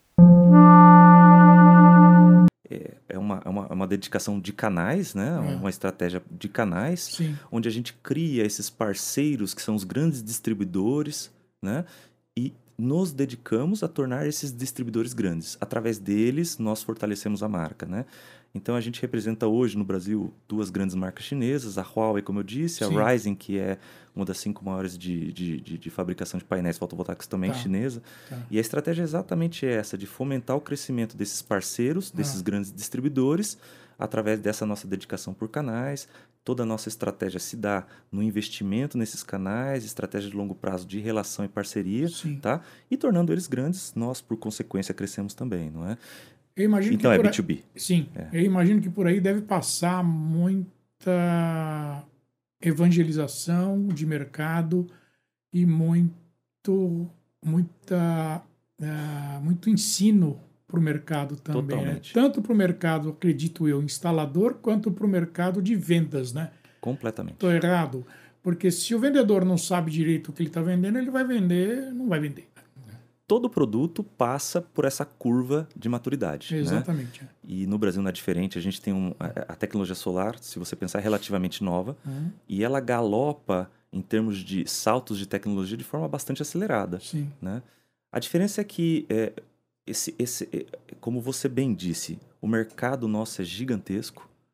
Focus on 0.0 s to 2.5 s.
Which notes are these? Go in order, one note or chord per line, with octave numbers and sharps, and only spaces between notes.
F3
D4